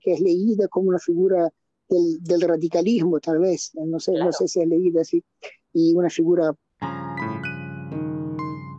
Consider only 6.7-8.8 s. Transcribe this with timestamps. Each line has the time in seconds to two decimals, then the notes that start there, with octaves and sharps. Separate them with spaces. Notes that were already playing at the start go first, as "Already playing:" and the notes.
6.82 G2 C#3 F3 G#5 A#5
7.17 A2 B5 B6
7.44 F#6 D#7
7.92 D#3
8.39 C6